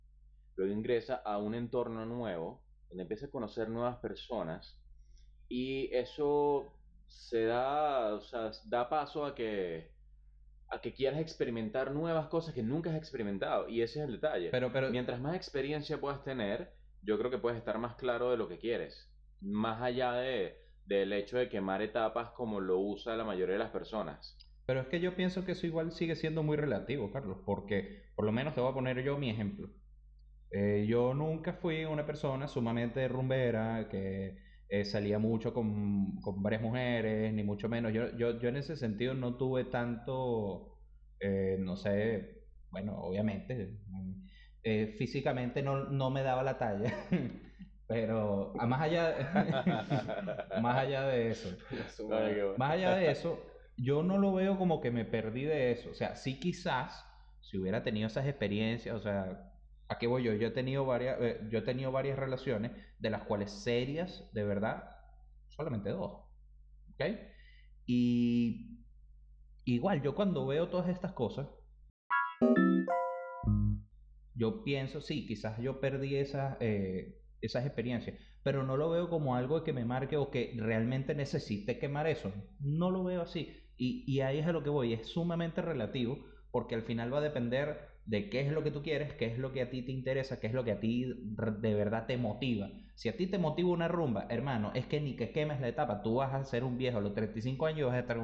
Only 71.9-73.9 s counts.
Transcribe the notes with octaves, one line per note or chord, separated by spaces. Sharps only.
B5 C#6 E6 F6 G#6
A#3 B3 G4 C#5 D#5
F#3 C4 E4 E6 A6
C5 F5 B5
A1 G#2